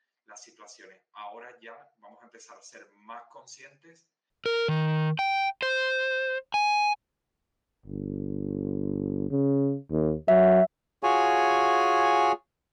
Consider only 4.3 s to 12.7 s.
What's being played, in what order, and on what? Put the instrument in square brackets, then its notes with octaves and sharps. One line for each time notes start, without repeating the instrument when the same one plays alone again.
[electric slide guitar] A#4
D#3
G5
C5
G#5
[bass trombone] G1
C#3
D#2
[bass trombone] F#3 [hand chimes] E5
[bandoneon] F4 F#4 G#4 C#5 G#5